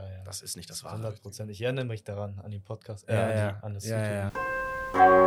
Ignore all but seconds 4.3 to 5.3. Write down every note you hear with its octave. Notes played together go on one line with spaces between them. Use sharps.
C5
F#2 F#3 C#5 G5